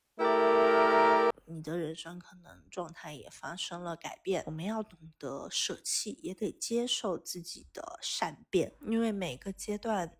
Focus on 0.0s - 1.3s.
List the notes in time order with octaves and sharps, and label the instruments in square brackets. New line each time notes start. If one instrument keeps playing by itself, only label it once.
[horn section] A3 E4 G4 A#4 D5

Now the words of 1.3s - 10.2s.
你的人生可能状态也发生了改变，我们要懂得舍弃，也得接受自己的善变，因为每个阶段